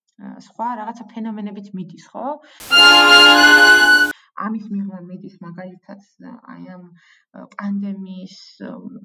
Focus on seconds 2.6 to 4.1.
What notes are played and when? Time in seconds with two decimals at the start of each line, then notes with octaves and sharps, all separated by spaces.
2.73 D4 F4 G#4 F6
3.06 F6
3.37 F#6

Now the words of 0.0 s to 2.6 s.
სხვა რაღაცა ფენომენებით მიდის ხო?